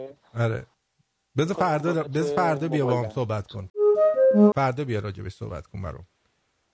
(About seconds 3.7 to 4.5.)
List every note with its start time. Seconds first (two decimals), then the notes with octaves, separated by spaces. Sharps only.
3.76 G#4
3.96 D#5
4.15 C5
4.33 G#3